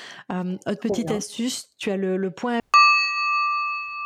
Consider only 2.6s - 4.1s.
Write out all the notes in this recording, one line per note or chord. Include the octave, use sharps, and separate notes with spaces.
D6